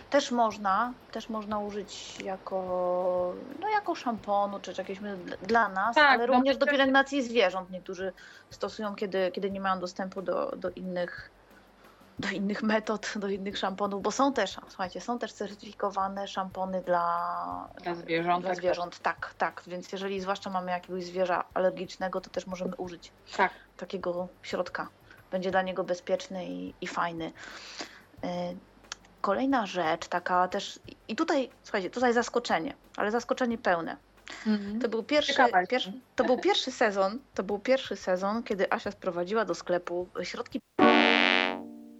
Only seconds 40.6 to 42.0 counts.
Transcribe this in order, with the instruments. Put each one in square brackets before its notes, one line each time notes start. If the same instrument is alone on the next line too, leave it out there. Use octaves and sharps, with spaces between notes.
[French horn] F#2 [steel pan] A#3 D4 F#4